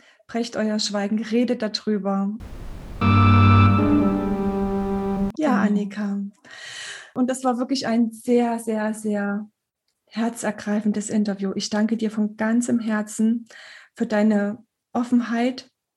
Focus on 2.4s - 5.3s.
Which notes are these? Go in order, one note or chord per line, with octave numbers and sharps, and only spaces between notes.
G2 A#3 D6 E6
G#3 D4
G3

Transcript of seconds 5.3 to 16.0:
Ja, mhm. Annika. Und das war wirklich ein sehr, sehr, sehr herzergreifendes Interview. Ich danke dir von ganzem Herzen für deine Offenheit,